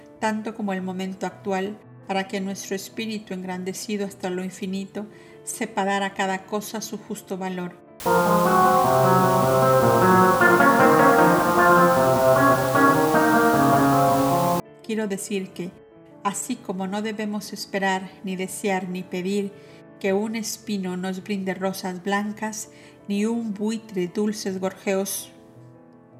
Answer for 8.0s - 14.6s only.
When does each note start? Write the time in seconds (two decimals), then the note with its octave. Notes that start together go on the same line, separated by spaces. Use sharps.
8.06 F3 A#4
8.26 G#3
8.45 C4 F#4
8.65 C4
8.84 C3
9.03 F#3
9.23 C3
9.43 C3
9.62 C4
9.82 A#2
10.02 F#3
10.21 C4
10.40 A#3 F4
10.60 A#3 C#4
10.79 D#3 C4
10.99 A#3 C#4
11.18 F3 D#4
11.38 F3
11.57 F3 F4
11.77 C4
11.97 C3
12.16 C3
12.36 C3 C#4
12.55 C3
12.74 D#3 C#4
12.95 D#3
13.14 A#3 D#4
13.34 A#3
13.53 C#3
13.73 C#3
13.92 C4
14.12 C#3
14.31 F3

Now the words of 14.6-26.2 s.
Quiero decir que, así como no debemos esperar, ni desear, ni pedir que un espino nos brinde rosas blancas, ni un buitre dulces gorjeos,